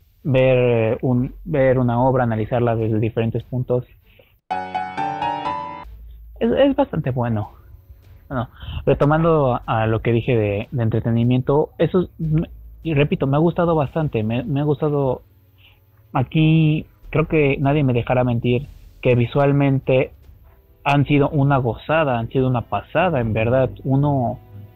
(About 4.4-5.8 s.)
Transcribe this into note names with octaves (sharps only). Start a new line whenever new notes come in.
F#2 F#5 G#5
F#5 G#5
D3 G5 A5
G#5 A#5
E2 A5 B5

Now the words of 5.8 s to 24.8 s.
es, bastante bueno. Bueno, retomando a lo que dije de, entretenimiento, eso, y repito, me ha gustado bastante, me, me ha gustado, aquí creo que nadie me dejará mentir, que visualmente han sido una gozada, han sido una pasada, en verdad, uno